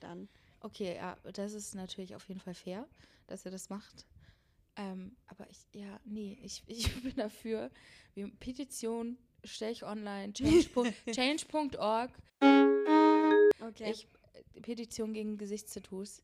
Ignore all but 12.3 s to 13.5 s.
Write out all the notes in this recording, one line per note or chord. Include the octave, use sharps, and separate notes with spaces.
C#4 G#4
D#4
G#4